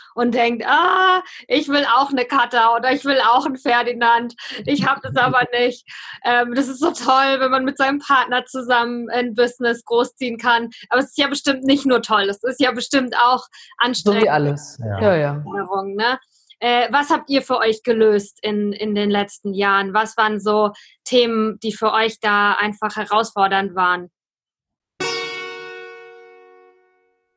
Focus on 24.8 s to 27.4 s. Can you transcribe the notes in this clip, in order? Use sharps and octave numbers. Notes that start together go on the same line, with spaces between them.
F#4 A#4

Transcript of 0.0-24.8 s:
und denkt, ah, ich will auch eine Katha oder ich will auch einen Ferdinand. Ich habe das aber nicht. Ähm, das ist so toll, wenn man mit seinem Partner zusammen ein Business großziehen kann. Aber es ist ja bestimmt nicht nur toll, es ist ja bestimmt auch anstrengend. So wie alles. Ja, ja. ja. Ne? Äh, was habt ihr für euch gelöst in, in den letzten Jahren? Was waren so Themen, die für euch da einfach herausfordernd waren?